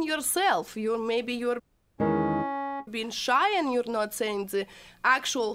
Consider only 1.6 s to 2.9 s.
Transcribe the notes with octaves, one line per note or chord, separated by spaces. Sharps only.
E2 D#3 G#3 C#4 D#4 A#4